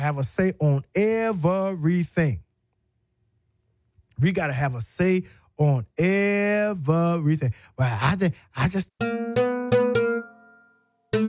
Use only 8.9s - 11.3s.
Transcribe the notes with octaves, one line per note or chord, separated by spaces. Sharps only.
A#3
B3
B3
A#3
A3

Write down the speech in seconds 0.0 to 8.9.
have a say on everything? We gotta have a say on everything. Well, I just I just